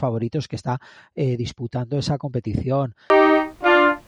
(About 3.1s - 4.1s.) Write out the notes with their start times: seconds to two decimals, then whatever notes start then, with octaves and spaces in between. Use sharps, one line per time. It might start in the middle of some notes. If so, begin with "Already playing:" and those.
Already playing: D#4 G4
3.64 D4 F4